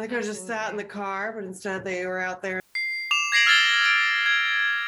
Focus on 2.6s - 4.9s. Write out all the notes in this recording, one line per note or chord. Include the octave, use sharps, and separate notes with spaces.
C7
D6 E7 F7
G#6 A#6 C7 D7 F#7
E6 F6 G#6 A6 F#7 G7
D7 F#7
G#6